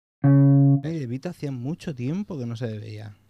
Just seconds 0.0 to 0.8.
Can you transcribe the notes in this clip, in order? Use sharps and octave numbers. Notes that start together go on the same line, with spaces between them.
C#3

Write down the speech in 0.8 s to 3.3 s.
Danny DeVito hacía mucho tiempo que no se veía.